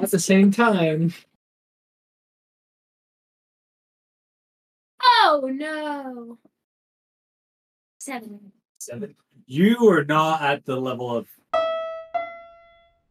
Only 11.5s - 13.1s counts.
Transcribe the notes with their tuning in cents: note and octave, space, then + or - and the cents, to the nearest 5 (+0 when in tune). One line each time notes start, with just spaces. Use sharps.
E5 -20
E5 +45